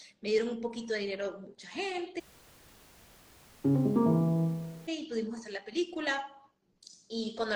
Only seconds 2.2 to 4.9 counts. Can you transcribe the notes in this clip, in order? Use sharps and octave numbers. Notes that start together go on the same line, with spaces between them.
C#3
C4
G#3
A#3
E3